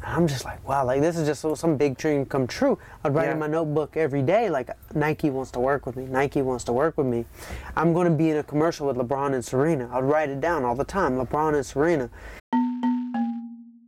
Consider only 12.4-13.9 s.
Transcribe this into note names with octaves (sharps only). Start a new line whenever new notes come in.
B3
B3
A#3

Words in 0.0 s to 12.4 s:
I'm just like, Wow, like this is just so- some big dream come true. I'd write Yeah. in my notebook every day, like, Nike wants to work with me. Nike wants to work with me. I'm going to be in a commercial with LeBron and Serena. I'd write it down all the time LeBron and Serena.